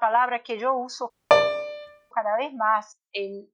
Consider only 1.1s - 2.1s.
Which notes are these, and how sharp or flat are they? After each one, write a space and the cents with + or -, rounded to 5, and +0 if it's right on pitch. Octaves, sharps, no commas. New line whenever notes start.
D5 +15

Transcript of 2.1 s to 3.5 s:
cada vez más en,